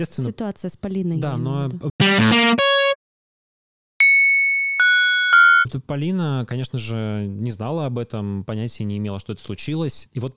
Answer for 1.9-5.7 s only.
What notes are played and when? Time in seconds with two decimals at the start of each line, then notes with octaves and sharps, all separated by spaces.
2.01 G3
2.18 A2
2.32 A#3
2.59 C#5
4.00 C#7
4.80 F#6
5.33 F6